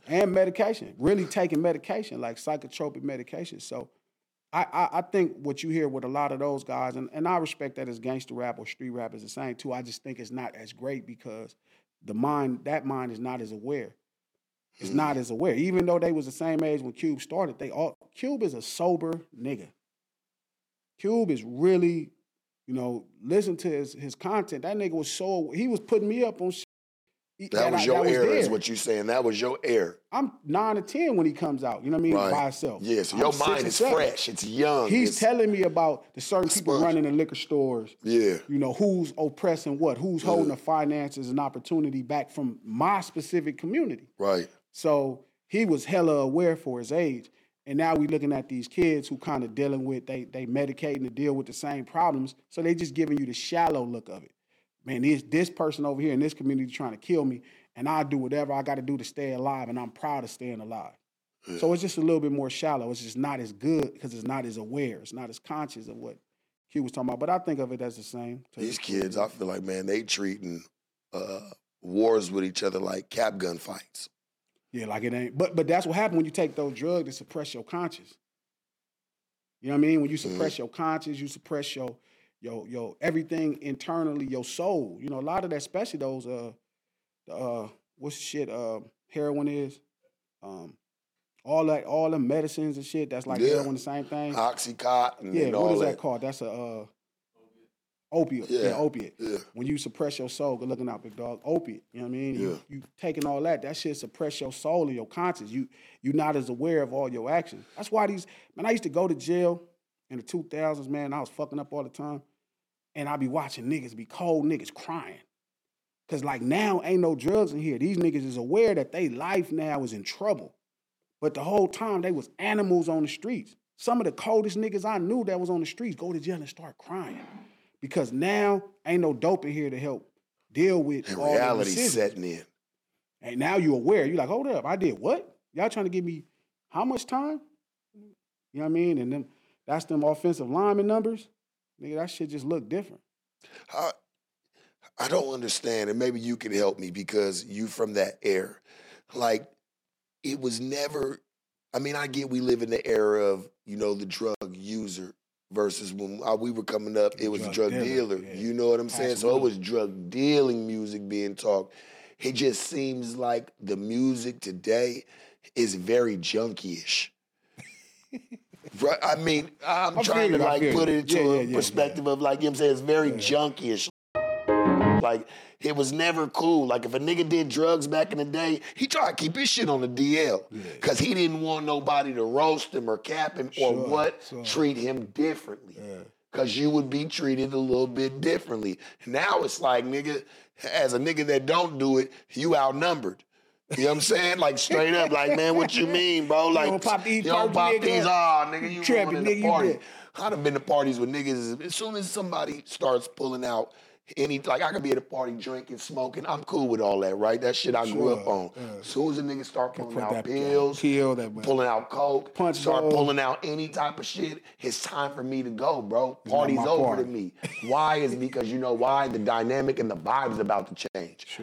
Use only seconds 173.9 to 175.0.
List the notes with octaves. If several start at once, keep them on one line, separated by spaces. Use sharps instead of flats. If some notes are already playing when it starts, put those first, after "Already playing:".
D#5
D#4 G#4 C5
F#3 C#4 D4
G#2 D3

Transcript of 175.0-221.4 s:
Like it was never cool. Like if a nigga did drugs back in the day, he tried to keep his shit on the DL because he didn't want nobody to roast him or cap him or what sure. treat him differently. Cause you would be treated a little bit differently. Now it's like nigga, as a nigga that don't do it, you outnumbered. You know what I'm saying? Like straight up, like man, what you mean, bro? Like don't pop these you don't pop nigga. these. Oh, nigga, you Tripping, the nigga, you party. I'd have been to parties with niggas. As soon as somebody starts pulling out any, like I could be at a party drinking, smoking. I'm cool with all that, right? That shit I grew up on. yeah. As soon as a nigga start pulling out pills, pill, that- pulling out coke, Punch start pulling out any type of shit, it's time for me to go, bro. Party's over party. to me. Why is because you know why? The dynamic and the vibe is about to change.